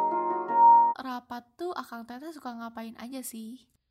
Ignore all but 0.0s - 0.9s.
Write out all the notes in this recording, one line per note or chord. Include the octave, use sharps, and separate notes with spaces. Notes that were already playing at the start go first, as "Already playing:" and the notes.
Already playing: F#3 A#3 D#4 G#4
F4
F#4
A#3 C#4 F4 A#4